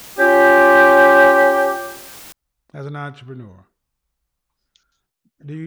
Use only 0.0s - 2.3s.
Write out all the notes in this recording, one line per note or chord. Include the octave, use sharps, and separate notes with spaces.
C#4 F4 G4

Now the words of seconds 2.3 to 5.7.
as an entrepreneur. Do you?